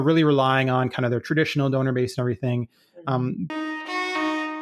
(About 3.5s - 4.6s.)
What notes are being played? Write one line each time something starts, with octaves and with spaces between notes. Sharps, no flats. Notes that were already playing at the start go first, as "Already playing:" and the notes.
Already playing: D#4
F#4
D#4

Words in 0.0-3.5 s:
know, really relying on kind of their traditional donor base and everything. Um,